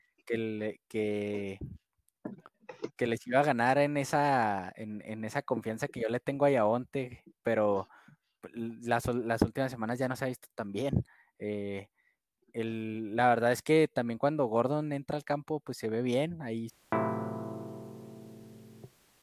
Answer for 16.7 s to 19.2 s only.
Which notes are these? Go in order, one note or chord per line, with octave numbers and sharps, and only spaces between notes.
A2 C3 E3 F#3 E4 F4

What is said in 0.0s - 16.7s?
que, que, les iba a ganar en esa, en, esa confianza que yo le tengo a Yavonte, pero las, últimas semanas ya no se ha visto tan bien. Eh, la verdad es que también cuando Gordon entra al campo, pues se ve bien, ahí